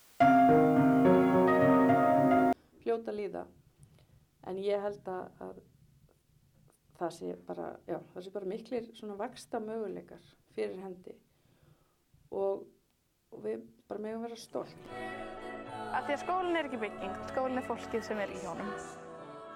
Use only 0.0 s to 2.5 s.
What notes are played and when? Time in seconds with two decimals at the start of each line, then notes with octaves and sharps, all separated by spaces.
0.20 C3 F5
0.49 D#3
0.76 C3
1.05 F#3 C#5
1.33 F#3
1.47 D#5
1.61 C3
1.89 C3 F5
2.17 C3
2.31 F5